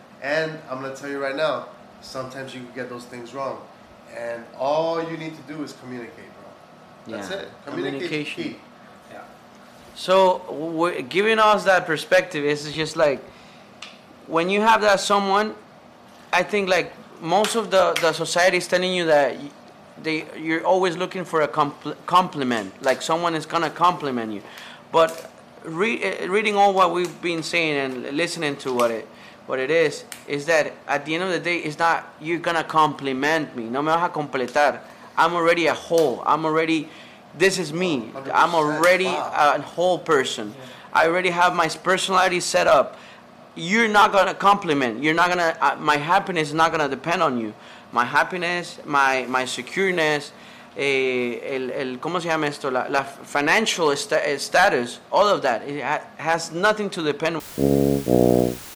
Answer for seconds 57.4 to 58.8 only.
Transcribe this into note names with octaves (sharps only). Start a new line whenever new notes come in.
C#2
B1